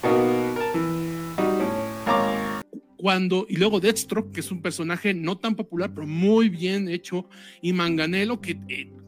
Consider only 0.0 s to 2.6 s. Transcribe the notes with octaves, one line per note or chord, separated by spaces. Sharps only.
B2 A#3 B3 D#4 F#4 A#4
A#4 A5
E3
G3 D#4 F#4
A2 C#4
G#1 A#3 C#5 A#5 D6